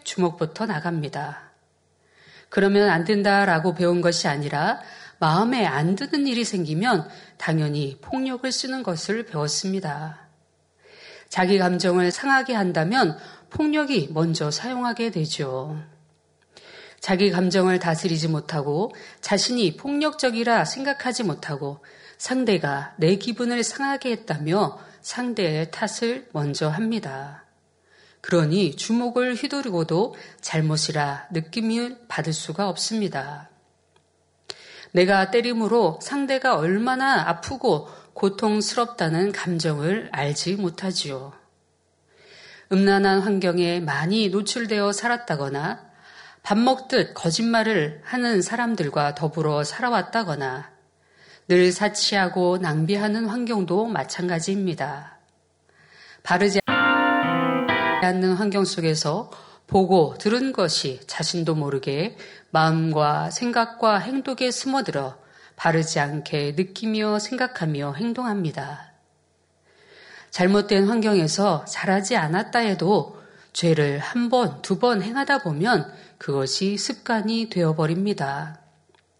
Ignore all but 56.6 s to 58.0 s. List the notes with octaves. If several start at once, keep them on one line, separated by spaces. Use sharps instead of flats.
C4 D4 F4 A#4 F5
E3 B3 C4
E4 G4 A#4 B4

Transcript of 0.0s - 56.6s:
주먹부터 나갑니다. 그러면 안 된다라고 배운 것이 아니라 마음에 안 드는 일이 생기면 당연히 폭력을 쓰는 것을 배웠습니다. 자기 감정을 상하게 한다면 폭력이 먼저 사용하게 되죠. 자기 감정을 다스리지 못하고 자신이 폭력적이라 생각하지 못하고 상대가 내 기분을 상하게 했다며 상대의 탓을 먼저 합니다. 그러니 주목을 휘두르고도 잘못이라 느낌을 받을 수가 없습니다. 내가 때림으로 상대가 얼마나 아프고 고통스럽다는 감정을 알지 못하지요. 음란한 환경에 많이 노출되어 살았다거나 밥 먹듯 거짓말을 하는 사람들과 더불어 살아왔다거나 늘 사치하고 낭비하는 환경도 마찬가지입니다. 바르지